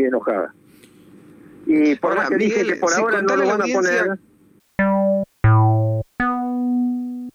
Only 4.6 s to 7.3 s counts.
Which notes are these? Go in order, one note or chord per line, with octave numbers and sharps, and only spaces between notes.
G3
A2
B3